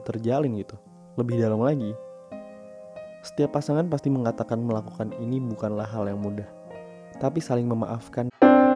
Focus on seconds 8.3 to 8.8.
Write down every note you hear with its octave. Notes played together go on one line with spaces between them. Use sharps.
C4 D4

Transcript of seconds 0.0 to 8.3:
terjalin gitu. Lebih dalam lagi, setiap pasangan pasti mengatakan melakukan ini bukanlah hal yang mudah, tapi saling memaafkan